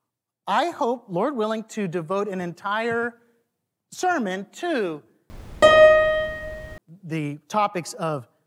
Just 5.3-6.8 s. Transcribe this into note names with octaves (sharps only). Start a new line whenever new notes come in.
D#5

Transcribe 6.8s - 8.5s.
the topics of